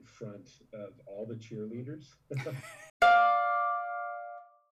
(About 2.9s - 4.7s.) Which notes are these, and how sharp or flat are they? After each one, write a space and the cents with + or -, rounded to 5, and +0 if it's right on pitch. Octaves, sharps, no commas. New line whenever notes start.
D5 +0 F5 +10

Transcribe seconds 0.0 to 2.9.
front of all the cheerleaders